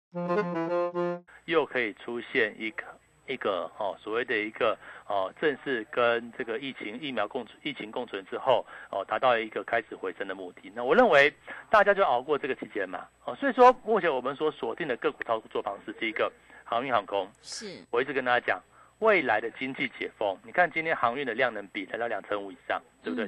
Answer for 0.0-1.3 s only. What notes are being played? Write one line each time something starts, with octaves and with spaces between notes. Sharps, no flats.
F3
F3
G#3
F3
E3
F3
F3